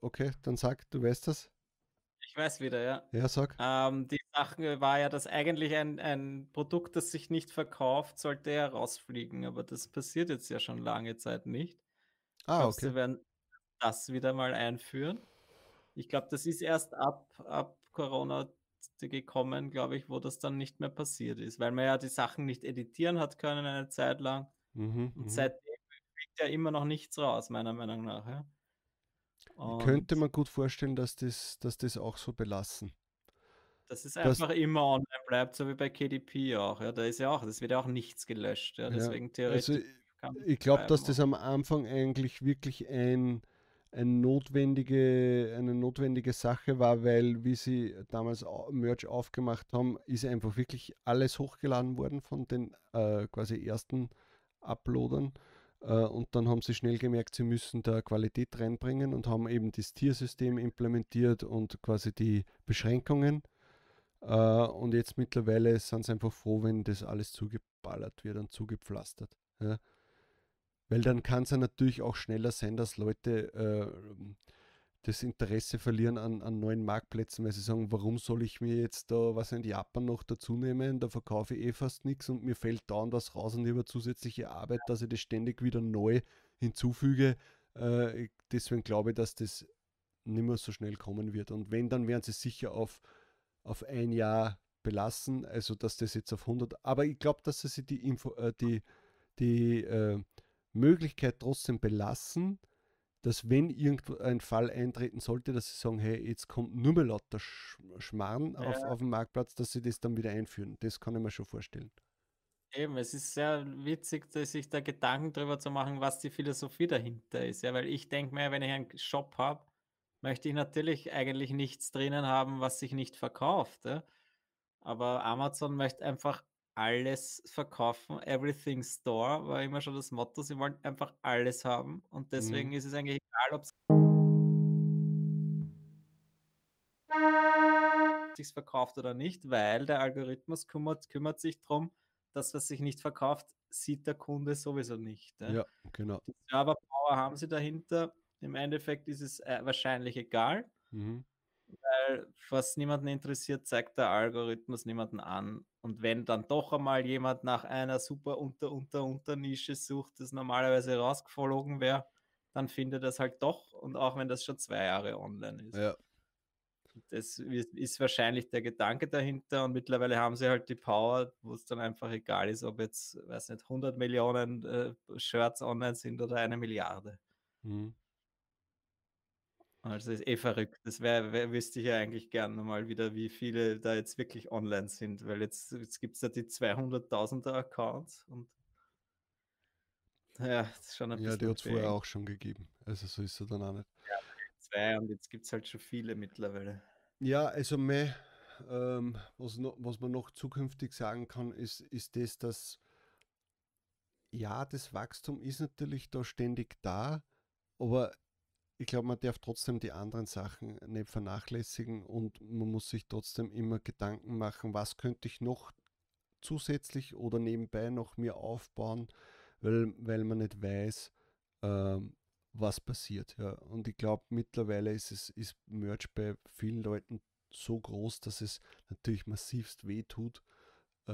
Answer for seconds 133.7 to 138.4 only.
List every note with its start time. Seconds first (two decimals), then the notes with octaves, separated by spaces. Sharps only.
133.90 D#3 G#3
137.11 D#4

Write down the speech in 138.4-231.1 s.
sich verkauft oder nicht, weil der Algorithmus kümmert, kümmert sich darum, dass was sich nicht verkauft, sieht der Kunde sowieso nicht. Ja? Ja, genau. Die Serverpower haben sie dahinter. Im Endeffekt ist es äh, wahrscheinlich egal, Mhm. Weil was niemanden interessiert, zeigt der Algorithmus niemanden an. Und wenn dann doch einmal jemand nach einer super unter unter unter Nische sucht, das normalerweise rausgeflogen wäre, dann findet er es halt doch. Und auch wenn das schon zwei Jahre online ist. Ja. Das ist ist wahrscheinlich der Gedanke dahinter und mittlerweile haben sie halt die Power, wo es dann einfach egal ist, ob jetzt, weiß nicht, 100 Millionen äh, Shirts online sind oder eine Milliarde. Mhm. Also ist eh verrückt. Das wäre, wär, wüsste ich ja eigentlich gerne mal wieder, wie viele da jetzt wirklich online sind, weil jetzt, jetzt gibt es ja die 200.000er Accounts und ja, das ist schon ein Ja, die bisschen hat es vorher auch schon gegeben. Also so ist er dann auch nicht. zwei und jetzt gibt es halt schon viele mittlerweile. Ja, also mei, ähm, was, noch, was man noch zukünftig sagen kann, ist, ist das, dass ja, das Wachstum ist natürlich da ständig da, aber ich glaube, man darf trotzdem die anderen Sachen nicht vernachlässigen und man muss sich trotzdem immer Gedanken machen, was könnte ich noch zusätzlich oder nebenbei noch mir aufbauen, weil, weil man nicht weiß, ähm, was passiert. Ja. Und ich glaube, mittlerweile ist es ist Merch bei vielen Leuten so groß, dass es natürlich massivst wehtut, äh,